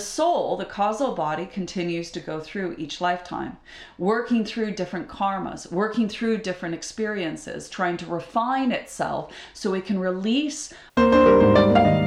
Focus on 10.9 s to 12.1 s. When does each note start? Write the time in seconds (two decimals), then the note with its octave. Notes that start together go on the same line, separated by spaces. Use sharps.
10.97 A#3 C5
11.12 D4 C5
11.26 G3 A#4
11.40 G#2 C5
11.55 G3 D5
11.70 A#3
11.75 F5
11.84 D#3 D#5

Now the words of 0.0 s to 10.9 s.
soul, the causal body, continues to go through each lifetime, working through different karmas, working through different experiences, trying to refine itself so it can release